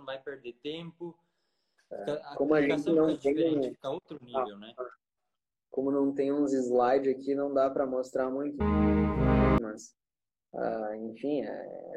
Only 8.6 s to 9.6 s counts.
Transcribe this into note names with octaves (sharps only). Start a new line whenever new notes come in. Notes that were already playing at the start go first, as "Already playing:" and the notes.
Already playing: D#2 D#3 G#3
C2 C3 D#3 G#3